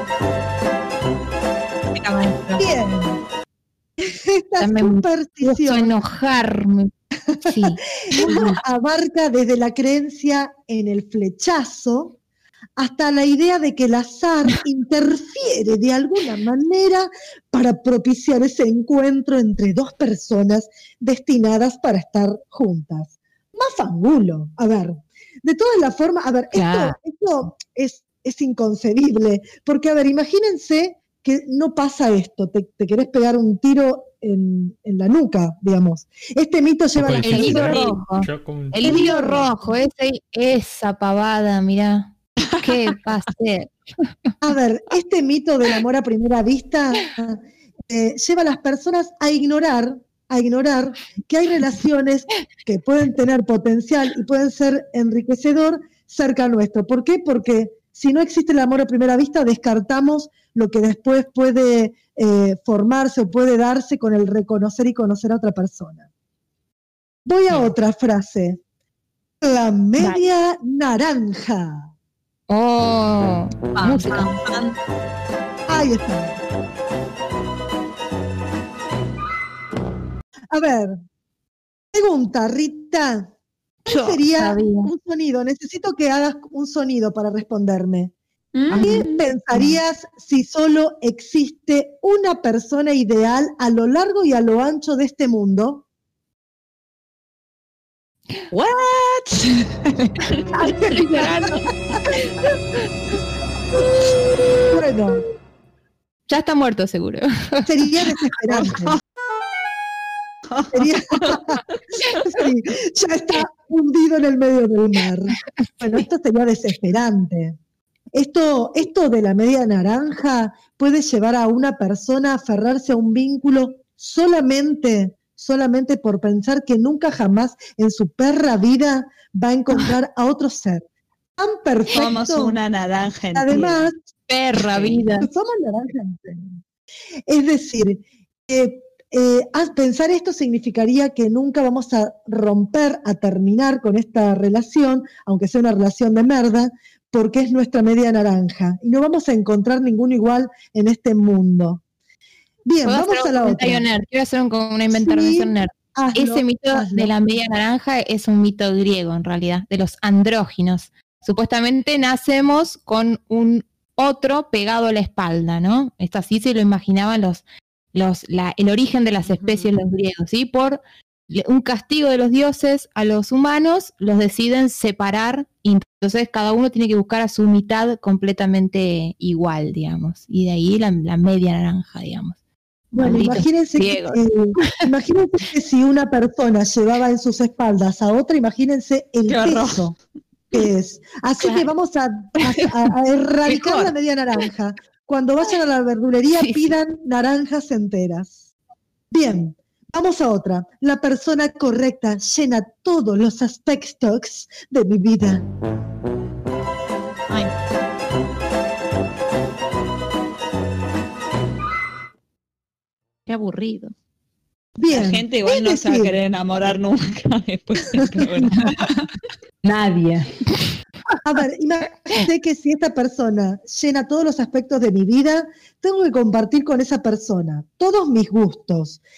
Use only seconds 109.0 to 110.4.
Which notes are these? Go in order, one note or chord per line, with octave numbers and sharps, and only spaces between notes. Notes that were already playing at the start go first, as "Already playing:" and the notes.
B4
A4
G5
F#5
G#5